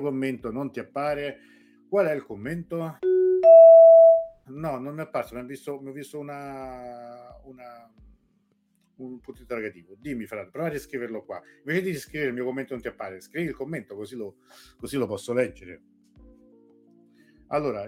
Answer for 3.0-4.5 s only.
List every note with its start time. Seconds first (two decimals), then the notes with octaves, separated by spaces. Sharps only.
3.03 F#4
3.43 E5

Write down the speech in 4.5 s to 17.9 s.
No, non mi è apparso. Mi ho visto, mi ho visto una, una un punto interrogativo. Dimmi, Frate, prova a scriverlo qua. Invece di scrivere il mio commento non ti appare, scrivi il commento così lo, così lo posso leggere. Allora,